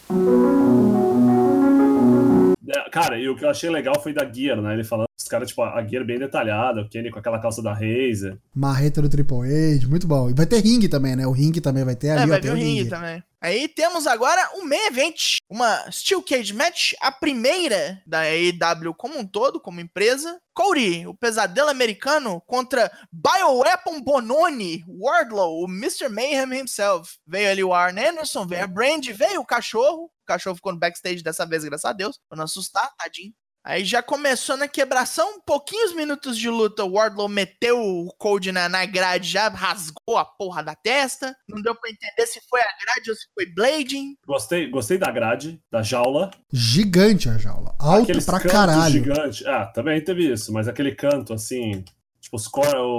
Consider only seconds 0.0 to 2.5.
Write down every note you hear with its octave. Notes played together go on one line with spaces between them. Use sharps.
F#3
B3
C#4
B2
G#3
F#4
B2
F#4
C#4
C#4
G#4
B2
C#4
F#3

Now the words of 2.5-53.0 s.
É, Cara, e o que eu achei legal foi da Gear, né? Ele falando, os caras, tipo, a Gear bem detalhada, o Kenny com aquela calça da Razer. Marreta do Triple H, muito bom. E vai ter ringue também, né? O ringue também vai ter ali, é, ó, vai o o ringue também. Aí temos agora o main event, uma Steel Cage Match, a primeira da AEW como um todo, como empresa. Cody, o pesadelo americano, contra Bioweapon Bononi, Wardlow, o Mr. Mayhem himself. Veio ali o Arn Anderson, veio a Brand, veio o cachorro. O cachorro ficou no backstage dessa vez, graças a Deus, pra não assustar, tadinho. Aí já começou na quebração, pouquinhos minutos de luta, o Wardlow meteu o Cold na, na grade, já rasgou a porra da testa. Não deu pra entender se foi a grade ou se foi blading. Gostei, gostei da grade, da jaula. Gigante a jaula. Alto Aqueles pra caralho. Gigante. Ah, também teve isso, mas aquele canto assim. Tipo, os, cor,